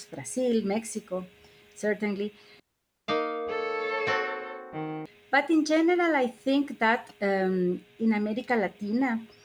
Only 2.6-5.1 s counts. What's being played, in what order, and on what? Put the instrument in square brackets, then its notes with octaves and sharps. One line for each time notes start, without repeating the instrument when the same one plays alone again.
[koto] A#3 D#4 F5
[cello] A4 C#5
[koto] C4 F#4
[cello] D#3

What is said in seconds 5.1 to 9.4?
But in general, I think that um, in America Latina,